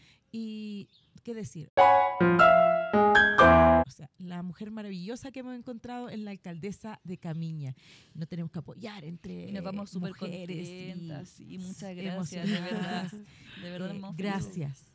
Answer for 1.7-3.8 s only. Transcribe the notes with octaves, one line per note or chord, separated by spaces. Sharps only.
C#5 F#5 G#5 B5
F3
E5 F5 E6 F6
G#3
G6 G#6
E2 E3 C5 D6 G6